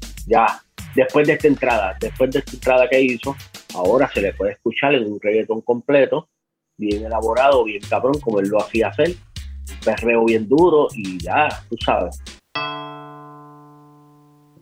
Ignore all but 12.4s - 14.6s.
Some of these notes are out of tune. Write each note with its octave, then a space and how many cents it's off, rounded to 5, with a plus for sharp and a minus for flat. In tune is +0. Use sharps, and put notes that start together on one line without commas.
D3 +0 E5 -15